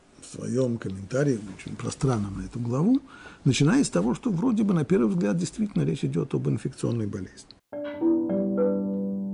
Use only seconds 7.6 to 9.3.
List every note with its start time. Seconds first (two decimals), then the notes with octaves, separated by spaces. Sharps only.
7.72 D4 D5
7.94 D4
8.01 B3 E4
8.29 G3 D5
8.57 D4 B4